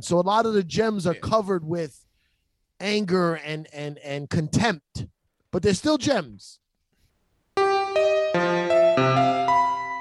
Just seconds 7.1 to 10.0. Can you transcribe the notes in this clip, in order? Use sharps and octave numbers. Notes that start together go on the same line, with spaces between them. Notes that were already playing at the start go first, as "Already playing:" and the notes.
G4
D#5
F3
E5
C3
F5
B5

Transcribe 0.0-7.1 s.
So a lot of the gems are Yeah. covered with anger and and and contempt, but they're still gems.